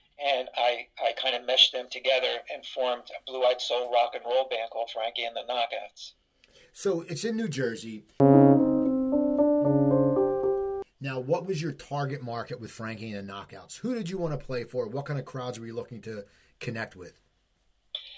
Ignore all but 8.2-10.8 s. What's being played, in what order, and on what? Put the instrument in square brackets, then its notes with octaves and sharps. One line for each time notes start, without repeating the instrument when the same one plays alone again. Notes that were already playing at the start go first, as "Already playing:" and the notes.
Already playing: [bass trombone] C#3 [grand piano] C4
[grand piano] D#4
C4
C4
D4
D4
[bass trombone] C#3 [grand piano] D4
[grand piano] C5
G4
G4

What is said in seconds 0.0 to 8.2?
and I, I kind of meshed them together and formed a blue eyed soul rock and roll band called Frankie and the Knockouts. So it's in New Jersey.